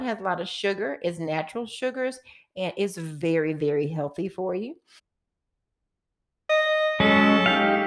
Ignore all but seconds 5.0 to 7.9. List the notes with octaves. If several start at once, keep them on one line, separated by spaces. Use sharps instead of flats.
D#5
F#3 G#3 C#4 A4
D#4 G4 F5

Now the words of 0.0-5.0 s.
it has a lot of sugar, is natural sugars and it's very, very healthy for you.